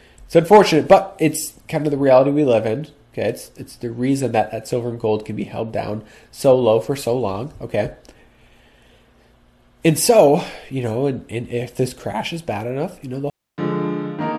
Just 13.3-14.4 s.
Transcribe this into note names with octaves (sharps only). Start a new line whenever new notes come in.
D3 F3 G#3
D#3 A#3 D#4 A#4